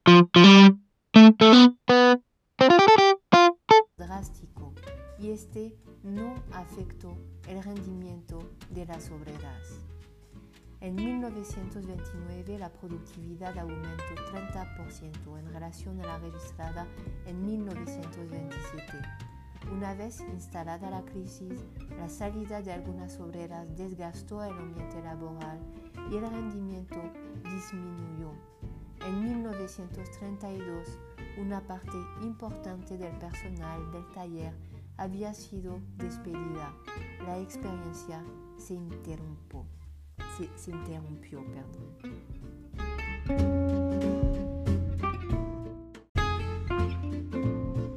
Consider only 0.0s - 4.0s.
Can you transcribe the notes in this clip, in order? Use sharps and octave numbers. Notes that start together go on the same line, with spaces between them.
F3
F3
G3
A3
A3
B3
B3
C4
F4
G4
A4
G4
F4
A4